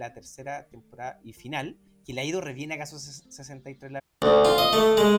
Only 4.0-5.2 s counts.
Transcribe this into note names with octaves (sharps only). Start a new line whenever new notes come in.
D2
F4
D#5
A3
G#3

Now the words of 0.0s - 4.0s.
la tercera temporada y final, que le ha ido re bien a Caso 63, la